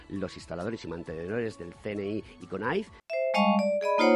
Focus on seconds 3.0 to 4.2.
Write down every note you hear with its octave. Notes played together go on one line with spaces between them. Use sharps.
C5 E5
G3 G#3 D#5 F5 A5 C#6
D5
G#4 D5 D#5 B5
A#3 D#4 F4 C5 C#5 F#5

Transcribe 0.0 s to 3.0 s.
los instaladores y mantenedores del CNI y CONAIF